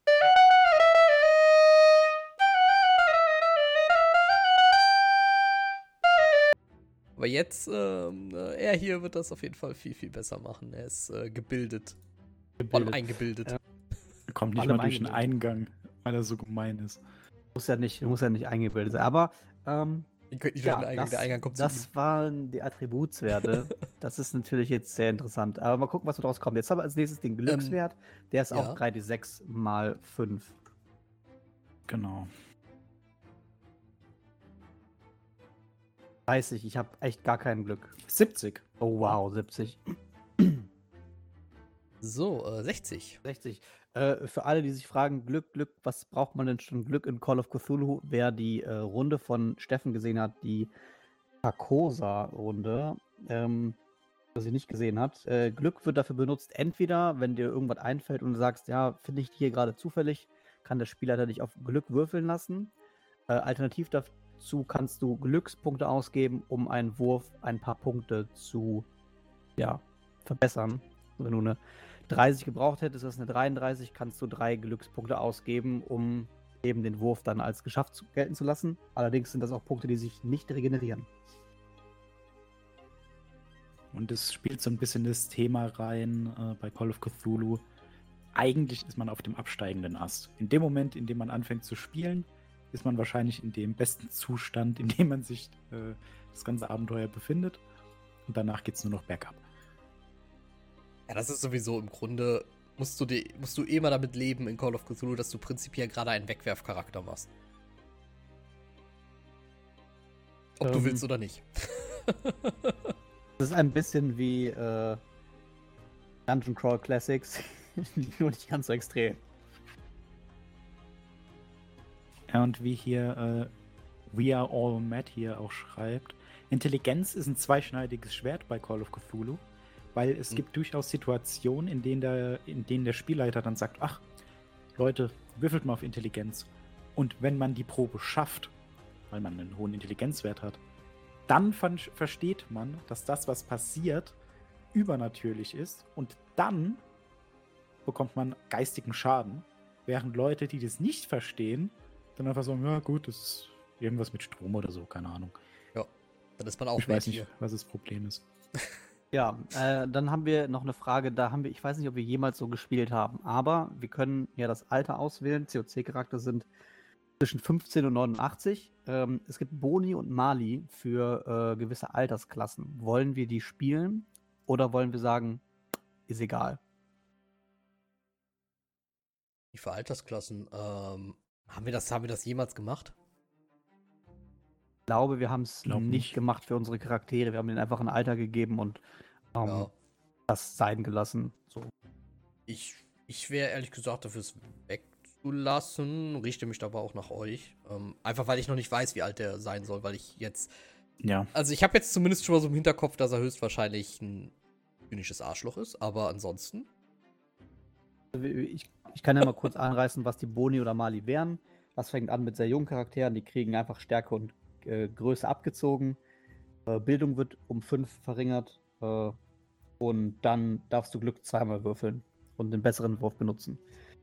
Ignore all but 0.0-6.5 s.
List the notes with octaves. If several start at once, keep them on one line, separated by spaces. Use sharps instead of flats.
D5
F#5
F#5
F#5
F5
D#5
E5
E5
D5
D#5
G5
F#5
G5
F#5
F5
D#5
E5
D#5
E5
D5
D#5
F5
E5
F5
G5
F#5
F#5
G5
F5
D#5
D5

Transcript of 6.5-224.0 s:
Aber jetzt, ähm, äh, er hier wird das auf jeden Fall viel, viel besser machen. Er ist äh, gebildet. gebildet. eingebildet. Ja. Er kommt nicht mal durch den Eingang, weil er so gemein ist. Muss ja nicht, muss ja nicht eingebildet sein. Aber ähm, ja, Eingang, das, der Eingang kommt Das waren die Attributswerte. das ist natürlich jetzt sehr interessant. Aber mal gucken, was daraus kommt. Jetzt haben wir als nächstes den Glückswert. Ähm, der ist ja. auch 3d6 mal 5. Genau. 30, ich habe echt gar kein Glück. 70. Oh wow, 70. So, äh, 60. 60. Äh, für alle, die sich fragen, Glück, Glück, was braucht man denn schon Glück in Call of Cthulhu? Wer die äh, Runde von Steffen gesehen hat, die Carcosa-Runde, ähm, was sie nicht gesehen hat, äh, Glück wird dafür benutzt, entweder, wenn dir irgendwas einfällt und du sagst, ja, finde ich hier gerade zufällig, kann der Spieler dich auf Glück würfeln lassen. Äh, alternativ dazu kannst du Glückspunkte ausgeben, um einen Wurf ein paar Punkte zu ja, verbessern. Wenn du eine 30 gebraucht hättest, das ist eine 33, kannst du drei Glückspunkte ausgeben, um eben den Wurf dann als geschafft zu, gelten zu lassen. Allerdings sind das auch Punkte, die sich nicht regenerieren. Und es spielt so ein bisschen das Thema rein äh, bei Call of Cthulhu eigentlich ist man auf dem absteigenden Ast. In dem Moment, in dem man anfängt zu spielen, ist man wahrscheinlich in dem besten Zustand, in dem man sich äh, das ganze Abenteuer befindet. Und danach geht es nur noch bergab. Ja, das ist sowieso im Grunde, musst du, die, musst du immer damit leben in Call of Cthulhu, dass du prinzipiell gerade einen Wegwerfcharakter machst. Ob ähm, du willst oder nicht. das ist ein bisschen wie äh, Dungeon Crawl Classics. Nur nicht ganz so extrem. Ja, und wie hier äh, We Are All Mad hier auch schreibt, Intelligenz ist ein zweischneidiges Schwert bei Call of Cthulhu, weil es mhm. gibt durchaus Situationen, in denen, der, in denen der Spielleiter dann sagt, ach, Leute, würfelt mal auf Intelligenz. Und wenn man die Probe schafft, weil man einen hohen Intelligenzwert hat, dann versteht man, dass das, was passiert, übernatürlich ist und dann bekommt man geistigen Schaden. Während Leute, die das nicht verstehen, dann einfach sagen, ja gut, das ist irgendwas mit Strom oder so, keine Ahnung. Ja, dann ist man auch Ich weiß nicht, was das Problem ist. Ja, äh, dann haben wir noch eine Frage, da haben wir, ich weiß nicht, ob wir jemals so gespielt haben, aber wir können ja das Alter auswählen. COC-Charakter sind zwischen 15 und 89. Ähm, es gibt Boni und Mali für äh, gewisse Altersklassen. Wollen wir die spielen oder wollen wir sagen, ist egal? Die für Altersklassen. Ähm, haben, wir das, haben wir das jemals gemacht? Ich glaube, wir haben es nicht, nicht gemacht für unsere Charaktere. Wir haben ihnen einfach ein Alter gegeben und ähm, ja. das sein gelassen. So. Ich, ich wäre ehrlich gesagt dafür, es wegzulassen. Richte mich aber auch nach euch. Ähm, einfach weil ich noch nicht weiß, wie alt der sein soll, weil ich jetzt. Ja. Also ich habe jetzt zumindest schon mal so im Hinterkopf, dass er höchstwahrscheinlich ein zynisches Arschloch ist, aber ansonsten. Ich ich kann ja mal kurz anreißen, was die Boni oder Mali wären. Das fängt an mit sehr jungen Charakteren, die kriegen einfach Stärke und äh, Größe abgezogen. Äh, Bildung wird um 5 verringert. Äh, und dann darfst du Glück zweimal würfeln und den besseren Wurf benutzen.